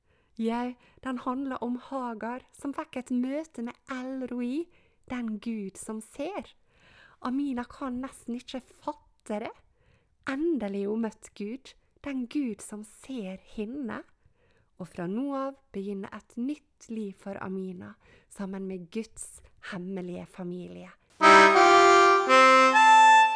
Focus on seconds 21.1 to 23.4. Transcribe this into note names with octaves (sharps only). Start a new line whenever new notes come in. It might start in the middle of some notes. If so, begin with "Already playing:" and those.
G3 D#4 E4
F4 G4
C4
A5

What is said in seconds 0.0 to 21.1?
Jau, den handler om Hagar som fikk et møte med El Roi, den Gud som ser. Amina kan nesten ikke fatte det. Endelig hun møtt Gud, den Gud som ser henne. og fra nå av begynne et nytt liv for Amina sammen med Guds hemmelige familie